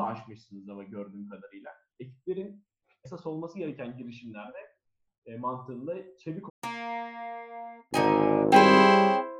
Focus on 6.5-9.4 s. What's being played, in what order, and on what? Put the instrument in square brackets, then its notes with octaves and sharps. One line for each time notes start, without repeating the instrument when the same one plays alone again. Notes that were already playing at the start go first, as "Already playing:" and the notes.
[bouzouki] A#3
[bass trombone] G#1 [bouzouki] D3 D#4 G#5
[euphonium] G3 [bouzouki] C4 G#4 C#5 [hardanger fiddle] E4 C5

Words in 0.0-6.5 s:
aşmışsınız ama gördüğüm kadarıyla. Ekiplerin esas olması gereken girişimlerde e, mantığında çevik